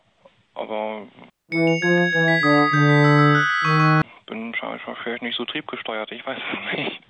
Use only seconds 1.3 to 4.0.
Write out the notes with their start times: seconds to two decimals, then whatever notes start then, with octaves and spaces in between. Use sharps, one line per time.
1.52 E3 C#7
1.67 F7
1.82 F3 G#6
1.98 G#6
2.13 E3 G#6
2.28 B6
2.43 D3 D#6
2.58 D#6
2.73 D3 G6
2.89 B6
3.04 E6
3.19 E6
3.35 F#6
3.50 B6
3.65 D#3 C#6
3.80 C#6